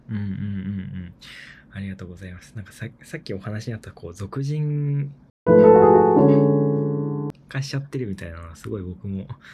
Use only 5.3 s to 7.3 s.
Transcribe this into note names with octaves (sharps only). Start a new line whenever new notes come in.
G#2 F3 A3 B4
A4
F#4
G#4
F#4
D3 G#3 C#4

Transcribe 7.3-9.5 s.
化しちゃってるみたいなのはすごい僕も、